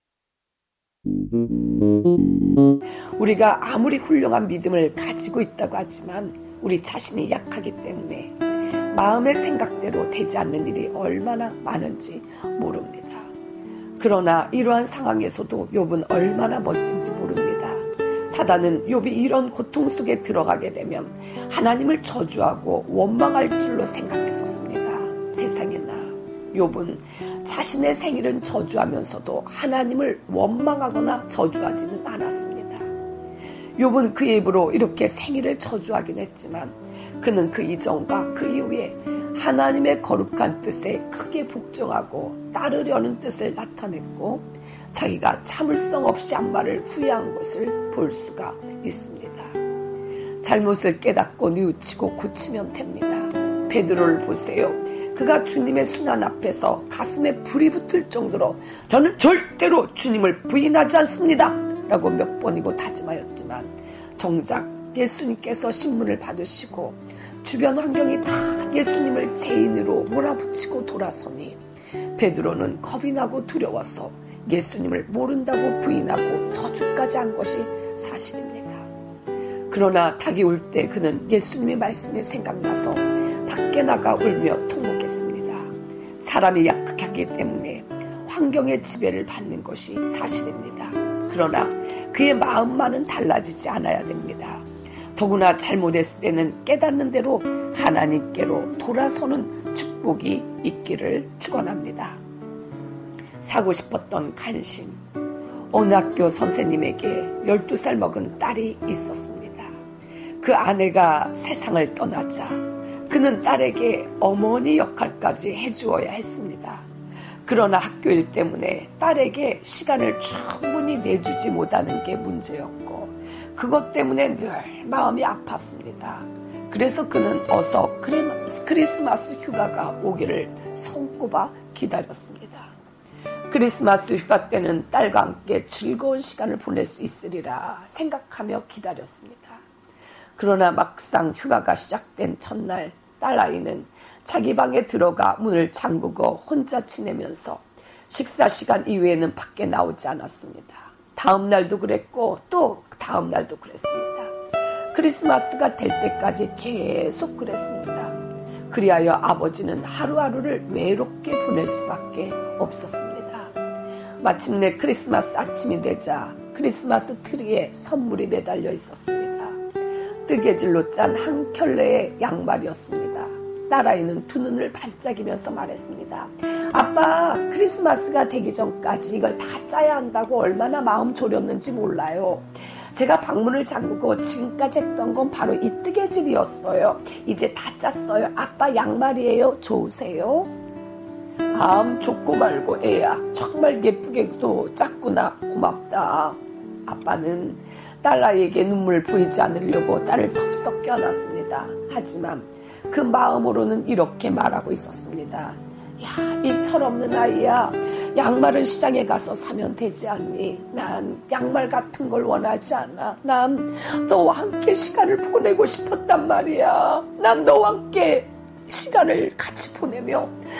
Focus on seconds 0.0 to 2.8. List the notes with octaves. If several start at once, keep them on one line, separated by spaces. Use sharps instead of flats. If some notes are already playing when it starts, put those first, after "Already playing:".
G1
A#2
A#1
G#2
F3
F#1
F#1
C#3